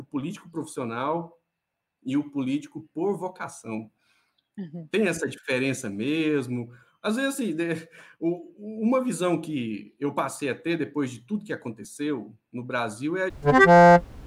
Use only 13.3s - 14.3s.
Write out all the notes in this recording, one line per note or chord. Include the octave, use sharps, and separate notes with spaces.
D3
C4
G4
F3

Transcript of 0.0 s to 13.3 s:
o político profissional e o político por vocação. Uhum. Tem essa diferença mesmo? Às vezes, assim, uma visão que eu passei a ter depois de tudo que aconteceu no Brasil é a